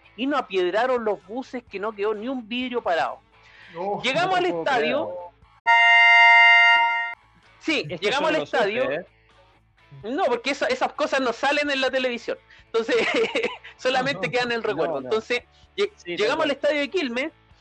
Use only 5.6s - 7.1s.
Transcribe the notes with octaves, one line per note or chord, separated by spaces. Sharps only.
F5 A#5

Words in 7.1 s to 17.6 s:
Sí, llegamos al estadio. ¿eh? No, porque esas cosas no salen en la televisión. Entonces, solamente quedan en el recuerdo. Entonces, llegamos al estadio de Quilmes,